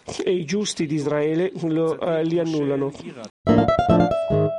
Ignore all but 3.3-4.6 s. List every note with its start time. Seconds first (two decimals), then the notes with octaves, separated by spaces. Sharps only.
3.47 A2 F3 A#3 D4 E5
3.58 F5
3.68 E5
3.79 F5
3.89 A2 F3 A#3 D4 E5
4.00 F5
4.11 E5
4.30 G#2 D#3 G#3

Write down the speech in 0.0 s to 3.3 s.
e i giusti di Israele lo, eh, li annullano.